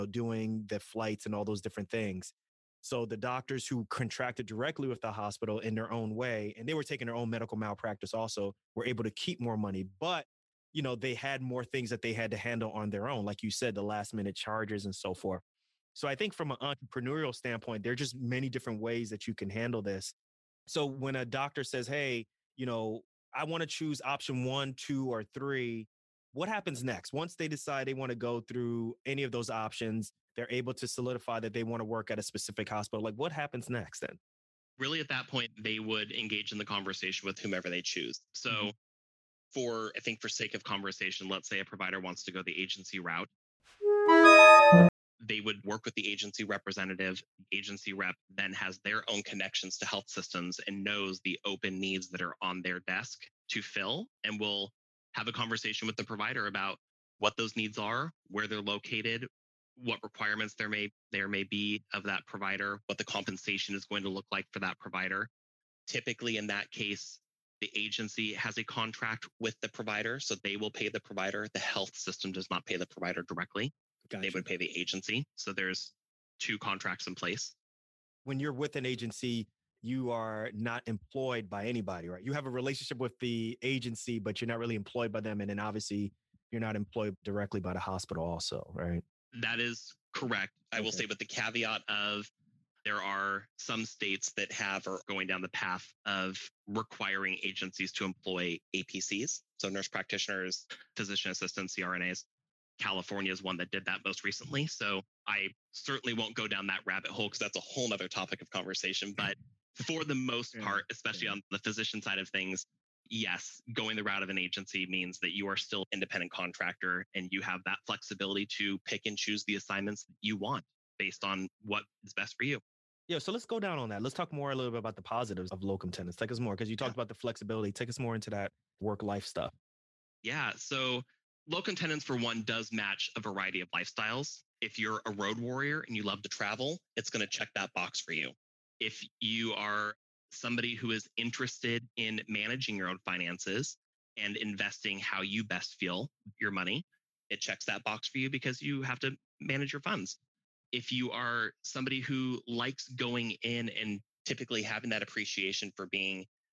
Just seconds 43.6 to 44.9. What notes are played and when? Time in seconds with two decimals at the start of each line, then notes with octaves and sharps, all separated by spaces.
43.82 G#4
44.08 E4 B5
44.24 D#5 D#6 G#6
44.39 A5
44.58 D5
44.72 F#2 F3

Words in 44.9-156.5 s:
they would work with the agency representative. The agency rep then has their own connections to health systems and knows the open needs that are on their desk to fill and will have a conversation with the provider about what those needs are, where they're located, what requirements there may there may be of that provider, what the compensation is going to look like for that provider. Typically, in that case, the agency has a contract with the provider, so they will pay the provider. The health system does not pay the provider directly. Gotcha. They would pay the agency. So there's two contracts in place. When you're with an agency, you are not employed by anybody, right? You have a relationship with the agency, but you're not really employed by them. And then obviously, you're not employed directly by the hospital, also, right? That is correct. I okay. will say with the caveat of there are some states that have or going down the path of requiring agencies to employ APCs, so nurse practitioners, physician assistants, CRNAs. California is one that did that most recently. So I certainly won't go down that rabbit hole because that's a whole other topic of conversation. But for the most part, especially on the physician side of things, yes, going the route of an agency means that you are still independent contractor and you have that flexibility to pick and choose the assignments that you want based on what is best for you. Yeah, so let's go down on that. Let's talk more a little bit about the positives of locum tenens. Take us more because you talked yeah. about the flexibility. Take us more into that work life stuff. Yeah, so locum tenens for one does match a variety of lifestyles. If you're a road warrior and you love to travel, it's going to check that box for you. If you are somebody who is interested in managing your own finances and investing how you best feel your money, it checks that box for you because you have to manage your funds if you are somebody who likes going in and typically having that appreciation for being